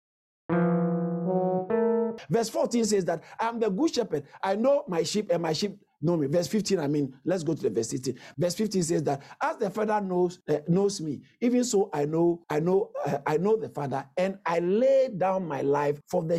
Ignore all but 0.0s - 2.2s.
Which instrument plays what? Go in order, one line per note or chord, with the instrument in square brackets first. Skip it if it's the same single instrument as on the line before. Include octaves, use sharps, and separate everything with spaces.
[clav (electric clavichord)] E3 F3
[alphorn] F#3
[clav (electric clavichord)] A3 [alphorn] A#4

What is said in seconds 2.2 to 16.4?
Verse 14 says that I'm the good shepherd. I know my sheep and my sheep know me. Verse 15, I mean, let's go to the verse 15. Verse 15 says that as the Father knows uh, knows me, even so I know, I know, uh, I know the Father, and I lay down my life for the